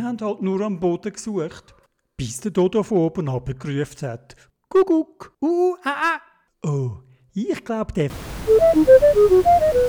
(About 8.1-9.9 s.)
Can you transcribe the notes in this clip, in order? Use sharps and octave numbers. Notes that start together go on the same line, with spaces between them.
A4
E5
D#4
C5
D5
G#4
F#4
F5
D#5
B4